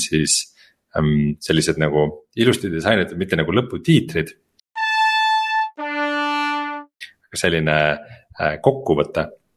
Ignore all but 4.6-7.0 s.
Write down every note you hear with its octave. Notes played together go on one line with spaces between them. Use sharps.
A5
D4